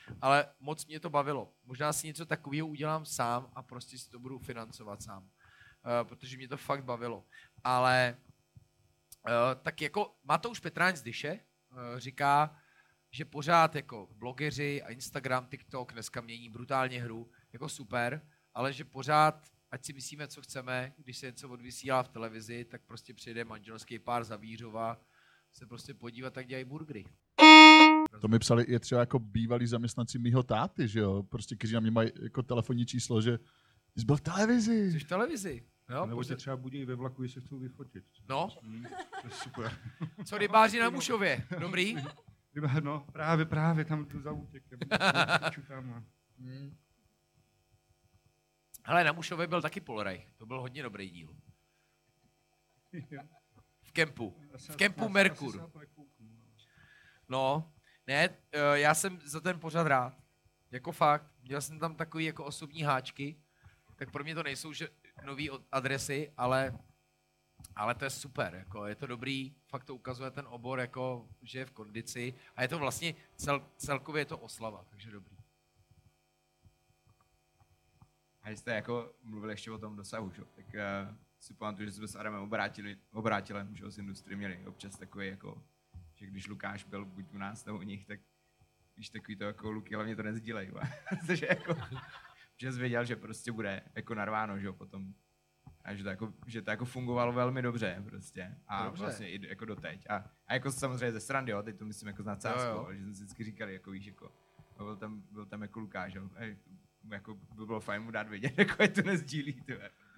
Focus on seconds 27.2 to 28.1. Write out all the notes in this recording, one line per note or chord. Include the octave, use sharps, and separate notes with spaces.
D#4